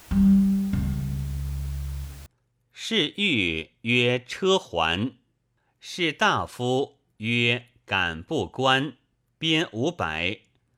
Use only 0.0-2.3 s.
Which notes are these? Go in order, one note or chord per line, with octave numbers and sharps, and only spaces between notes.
G3
C#2